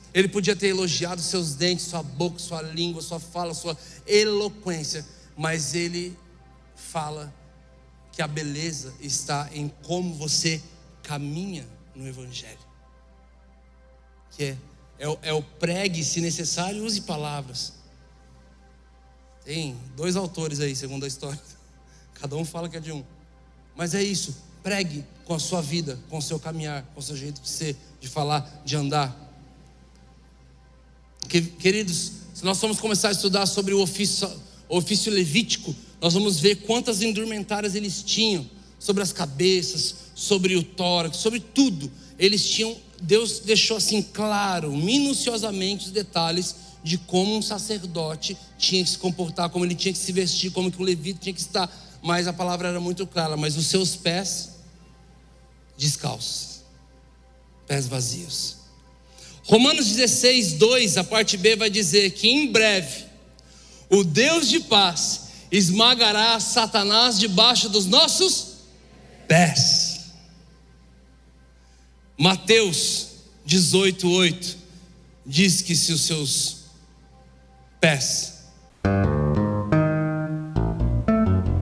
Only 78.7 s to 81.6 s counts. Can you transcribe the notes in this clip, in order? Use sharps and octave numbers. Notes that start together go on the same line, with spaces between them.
G2
D2
G#2
D#3
A1
A#1
A3
F#2
F1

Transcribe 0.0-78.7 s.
Ele podia ter elogiado seus dentes, sua boca, sua língua, sua fala, sua eloquência, mas ele fala que a beleza está em como você caminha no Evangelho. Que é, é, é o pregue, se necessário, use palavras. Tem dois autores aí, segundo a história. Cada um fala que é de um. Mas é isso. Pregue com a sua vida, com o seu caminhar, com o seu jeito de ser, de falar, de andar. Queridos, se nós formos começar a estudar sobre o ofício, o ofício levítico, nós vamos ver quantas indumentárias eles tinham sobre as cabeças, sobre o tórax, sobre tudo. Eles tinham, Deus deixou assim claro, minuciosamente os detalhes de como um sacerdote tinha que se comportar, como ele tinha que se vestir, como que o levita tinha que estar. Mas a palavra era muito clara, mas os seus pés descalços, pés vazios. Romanos 16, 2, a parte B vai dizer que em breve o Deus de paz esmagará Satanás debaixo dos nossos pés. Mateus 18, 8 diz que se os seus pés